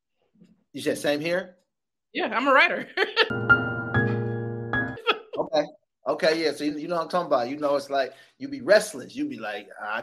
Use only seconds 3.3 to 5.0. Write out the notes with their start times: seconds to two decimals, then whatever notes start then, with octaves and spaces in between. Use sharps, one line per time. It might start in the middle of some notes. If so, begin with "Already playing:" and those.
Already playing: A#2 G#3 F6
3.50 F6
3.94 A#2 G#3 G#6
4.73 G#6